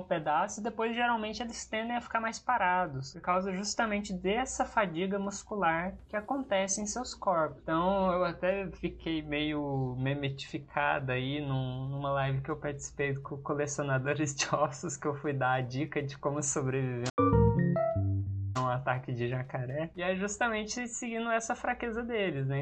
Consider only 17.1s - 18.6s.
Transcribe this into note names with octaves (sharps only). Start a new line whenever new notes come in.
G#2 C#4 A#4 B4 D6
C#2 A2 E3 G#3 A#4 A#5
C#3 F3 A#6
E5 F5
G2
G2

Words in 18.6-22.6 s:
a um ataque de jacaré. E é justamente seguindo essa fraqueza deles, né?